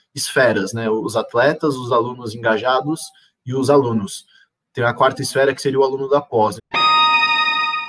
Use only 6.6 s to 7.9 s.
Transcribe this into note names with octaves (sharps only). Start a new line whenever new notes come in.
A#5 D#6